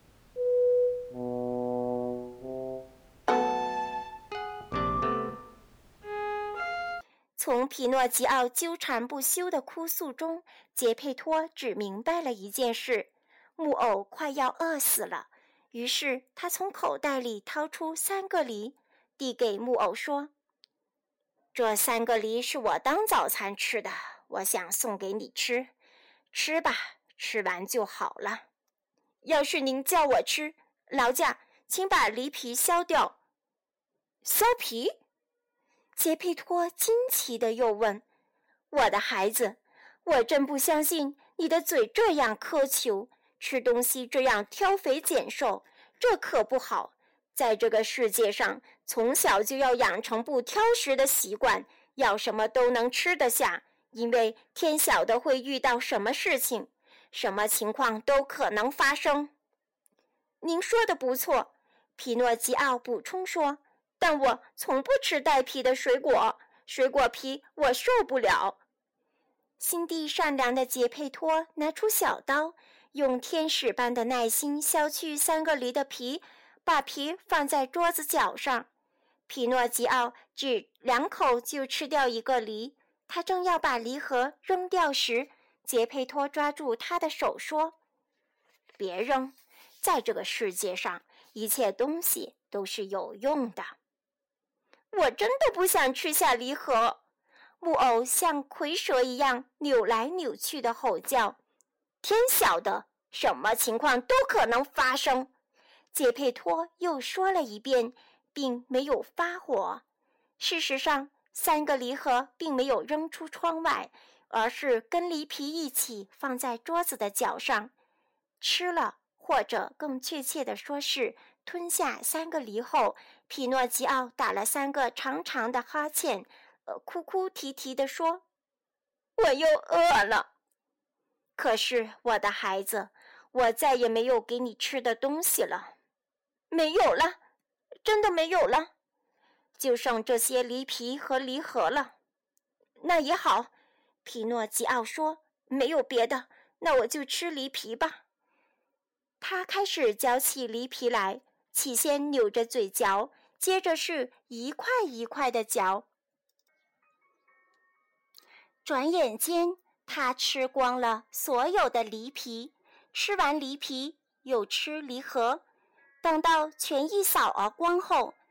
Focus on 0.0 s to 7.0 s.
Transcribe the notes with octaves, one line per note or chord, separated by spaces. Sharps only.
B4
B2
C3
F#3 A3 B3 A5
G#4 F#5
A#1 C3 D4 D6
C3 A3 B3
G#4
F5